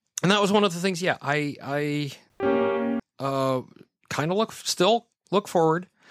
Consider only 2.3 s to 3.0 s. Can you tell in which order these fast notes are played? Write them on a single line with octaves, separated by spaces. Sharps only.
G4 C#4 A#3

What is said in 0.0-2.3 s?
And that was one of the things. Yeah, I I